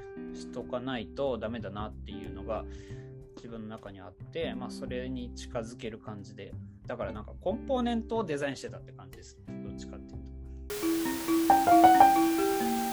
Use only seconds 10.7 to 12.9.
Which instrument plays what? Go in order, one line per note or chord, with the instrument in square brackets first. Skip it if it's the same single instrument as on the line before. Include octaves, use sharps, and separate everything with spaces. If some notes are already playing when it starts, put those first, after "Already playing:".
Already playing: [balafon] G#4
E4
C4
E4
[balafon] C#4 [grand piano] G5
[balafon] E4 [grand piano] F5
[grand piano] F#5
[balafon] C#4
[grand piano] G5
[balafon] E4
G4
A#3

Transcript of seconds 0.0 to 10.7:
しとかないとダメだなっていうのが自分の中にあって、まあ、それに近づける感じでだからなんかコンポーネントをデザインしてたって感じですどっちかっていうと。